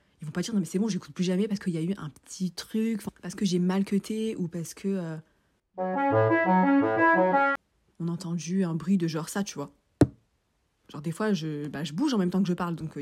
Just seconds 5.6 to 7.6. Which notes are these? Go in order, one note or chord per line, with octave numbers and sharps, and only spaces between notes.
F#3
C#4
A2
E4
F#3
C#4
A2
E4
F#3
C#4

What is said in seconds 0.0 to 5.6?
ils vont pas dire non mais c'est bon, j'écoute plus jamais parce qu'il y a eu un petit truc, parce que j'ai mal cuté ou parce que euh,